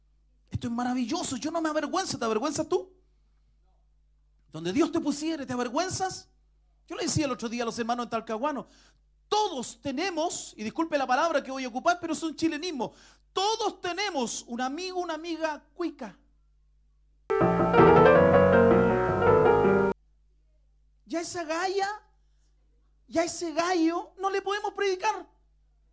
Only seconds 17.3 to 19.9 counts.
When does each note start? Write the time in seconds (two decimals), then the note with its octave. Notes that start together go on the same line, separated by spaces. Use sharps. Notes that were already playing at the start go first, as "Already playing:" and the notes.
Already playing: G4 A4
17.41 A#1
17.59 A#1
17.73 A#4
17.78 E2 G4 A4
17.87 G#4 A#4
17.96 E2 A4 B4
18.05 C5 D5
18.15 F#1 B4 C#5
18.33 F#1 B4 C#5
18.52 A#3 A#4 C5
18.71 B1
18.89 F#3
19.08 G1
19.22 A#4
19.26 G#1 A4 B4
19.45 G#1 G#4 A#4
19.64 G3